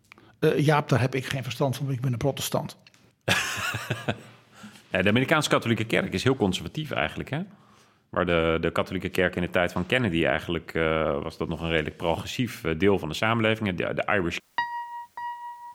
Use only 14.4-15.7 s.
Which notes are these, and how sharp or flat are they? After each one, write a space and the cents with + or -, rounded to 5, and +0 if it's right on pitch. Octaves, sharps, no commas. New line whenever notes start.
A#5 +35
A#5 +45